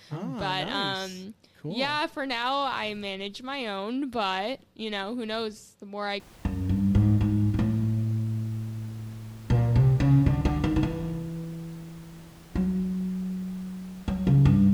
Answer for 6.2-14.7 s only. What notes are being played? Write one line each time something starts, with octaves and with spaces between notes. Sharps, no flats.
F#2
G2
G#2
G#2
G#2
A2
A#2
C3
C#3
D3
D3
D#3
D#3
E3
F#3
F#3
C#3
G2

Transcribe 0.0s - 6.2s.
Ah, but nice. um Cool. yeah, for now I manage my own, but you know, who knows, the more I